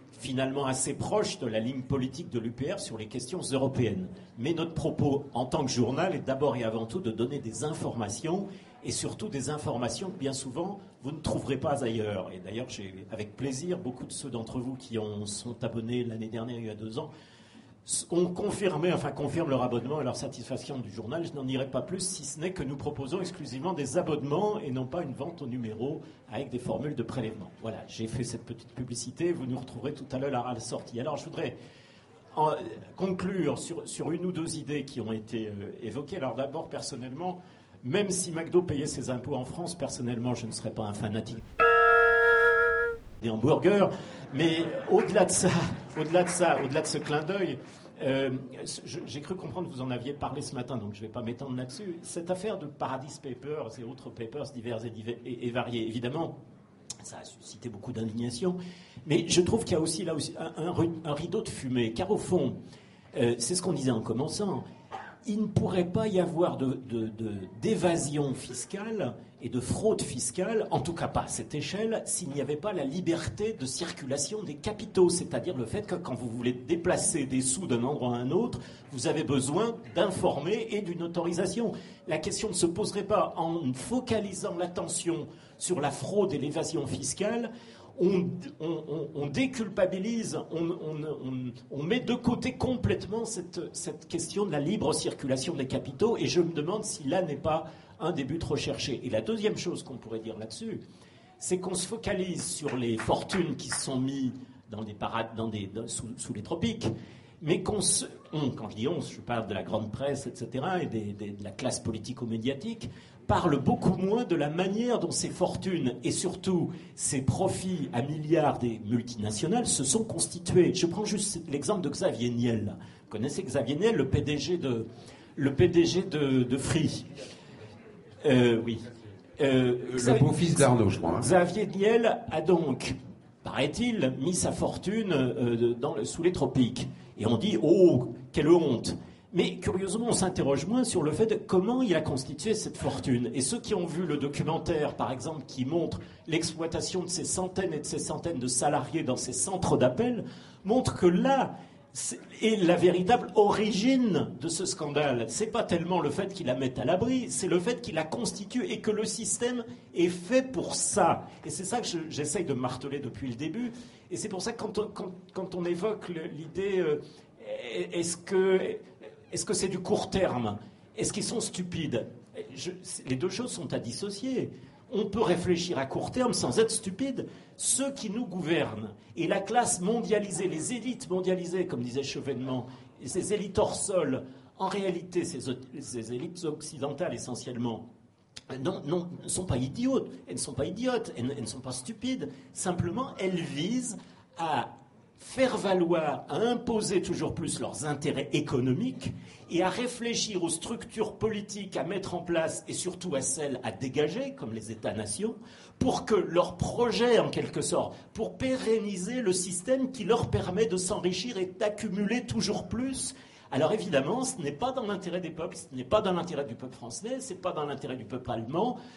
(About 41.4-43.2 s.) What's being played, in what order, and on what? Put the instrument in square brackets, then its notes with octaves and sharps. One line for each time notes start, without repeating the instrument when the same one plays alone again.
[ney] A#4 [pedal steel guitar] E5 F5 [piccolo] G#6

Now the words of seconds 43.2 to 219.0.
des hamburgers. Mais au-delà de ça, au-delà de ça, au-delà de ce clin d'œil, euh, j'ai cru comprendre que vous en aviez parlé ce matin, donc je ne vais pas m'étendre là-dessus. Cette affaire de Paradise Papers et autres papers divers et, variés, évidemment, ça a suscité beaucoup d'indignation. Mais je trouve qu'il y a aussi là aussi un, rideau de fumée, car au fond, euh, c'est ce qu'on disait en commençant. Il ne pourrait pas y avoir d'évasion fiscale et de fraude fiscale, en tout cas pas à cette échelle, s'il n'y avait pas la liberté de circulation des capitaux, c'est-à-dire le fait que quand vous voulez déplacer des sous d'un endroit à un autre, vous avez besoin d'informer et d'une autorisation. La question ne se poserait pas en focalisant l'attention sur la fraude et l'évasion fiscale. On, déculpabilise, on, met de côté complètement cette question de la libre circulation des capitaux, et je me demande si là n'est pas un des buts recherchés. Et la deuxième chose qu'on pourrait dire là-dessus, c'est qu'on se focalise sur les fortunes qui se sont mises dans des dans des, sous, les tropiques, mais qu'on se, quand je dis on, je parle de la grande presse, etc., et des- de la classe politico-médiatique, parle beaucoup moins de la manière dont ces fortunes et surtout ces profits à milliards des multinationales se sont constitués. Je prends juste l'exemple de Xavier Niel. Vous connaissez Xavier Niel, le PDG de, le PDG de Free. Euh, oui. Euh, Le beau-fils d'Arnaud, je crois. hein. Xavier Niel a donc, paraît-il, mis sa fortune euh, dans le- sous les tropiques. Et on dit, oh, quelle honte. Mais curieusement, on s'interroge moins sur le fait de comment il a constitué cette fortune. Et ceux qui ont vu le documentaire, par exemple, qui montre l'exploitation de ces centaines et de ces centaines de salariés dans ces centres d'appel, montrent que là est la véritable origine de ce scandale. C'est pas tellement le fait qu'il la mette à l'abri, c'est le fait qu'il la constitue et que le système est fait pour ça. Et c'est ça que je- j'essaye de marteler depuis le début. Et c'est pour ça que quand on, évoque l'idée, euh, est-ce que c'est du court terme? Est-ce qu'ils sont stupides? Les deux choses sont à dissocier. On peut réfléchir à court terme sans être stupide. Ceux qui nous gouvernent et la classe mondialisée, les élites mondialisées, comme disait Chevènement, et ces élites hors sol, en réalité, ces, élites occidentales essentiellement, ne sont pas idiotes. Elles ne sont pas idiotes, elles ne sont pas stupides. Simplement, elles visent à faire valoir, à imposer toujours plus leurs intérêts économiques et à réfléchir aux structures politiques à mettre en place et surtout à celles à dégager, comme les États-nations, pour que leur projet, en quelque sorte, pour pérenniser le système qui leur permet de s'enrichir et d'accumuler toujours plus. Alors évidemment, ce n'est pas dans l'intérêt des peuples, ce n'est pas dans l'intérêt du peuple français, ce n'est pas dans l'intérêt du peuple allemand,